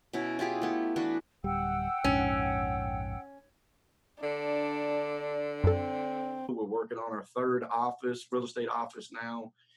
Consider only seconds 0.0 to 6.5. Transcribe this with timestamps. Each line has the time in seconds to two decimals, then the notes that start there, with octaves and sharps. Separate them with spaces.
0.13 B2 C#4 E4
0.39 E4 F4 G4 G#4
0.62 A3 B3
0.96 E3 D4 F#4 B4
1.44 D1 G3 F#5 G5 E6
2.04 A#1 F2 G#2 C#4
4.23 D3 D4
5.64 F#2 C4 A4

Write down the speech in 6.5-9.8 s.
We're working on our third office, real estate office now